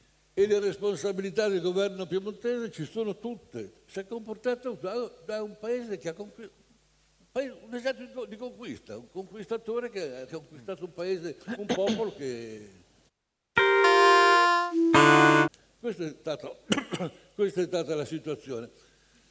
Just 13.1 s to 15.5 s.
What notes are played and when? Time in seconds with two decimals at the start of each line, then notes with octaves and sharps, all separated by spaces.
13.58 G4 A#4 C5
13.84 F4
14.72 E4
14.95 D3 D#4 F4 F#4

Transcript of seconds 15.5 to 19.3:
Questa è, stato, questa è stata la situazione.